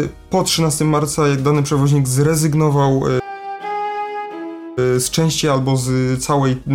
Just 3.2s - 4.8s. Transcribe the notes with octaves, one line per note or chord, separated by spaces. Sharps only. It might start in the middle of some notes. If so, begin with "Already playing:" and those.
Already playing: G4
G#4
E4